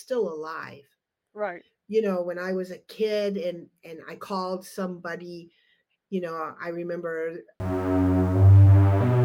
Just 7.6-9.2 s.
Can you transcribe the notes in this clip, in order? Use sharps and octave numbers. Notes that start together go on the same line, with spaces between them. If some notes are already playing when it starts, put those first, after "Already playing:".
Already playing: F#2
G2
G2
B2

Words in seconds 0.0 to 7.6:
still alive. Right. You know, when I was a kid and and I called somebody, you know, I remember